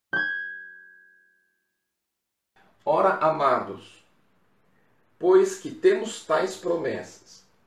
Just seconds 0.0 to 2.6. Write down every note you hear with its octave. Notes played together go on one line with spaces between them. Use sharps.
G6 G#6